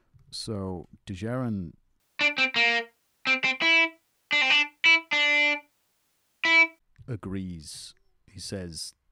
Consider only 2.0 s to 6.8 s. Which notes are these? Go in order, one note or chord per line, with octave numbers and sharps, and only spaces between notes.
D4
C4
A#3
C4
C4
E4
D4
C4
D4
E4
D4
E4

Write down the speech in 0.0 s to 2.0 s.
So Dejarin